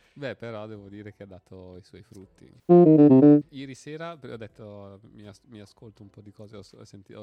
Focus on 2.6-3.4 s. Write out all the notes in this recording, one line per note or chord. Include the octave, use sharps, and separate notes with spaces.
F3
D#3
D3
C3
D3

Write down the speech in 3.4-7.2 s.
Ieri sera ho detto mi, as- mi ascolto un po' di cose, ho, senti- ho